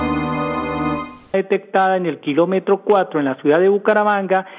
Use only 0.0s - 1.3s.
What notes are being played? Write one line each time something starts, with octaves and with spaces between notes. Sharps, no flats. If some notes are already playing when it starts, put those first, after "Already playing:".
Already playing: D#2 D#3 B3 D4 C6 D#6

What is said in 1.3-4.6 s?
detectada en el kilómetro 4 en la ciudad de Bucaramanga,